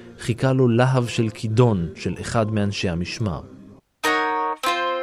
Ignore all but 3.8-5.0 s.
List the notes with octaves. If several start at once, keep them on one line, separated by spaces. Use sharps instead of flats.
D#4 A#4 C#5 F#5
C4 F4 C5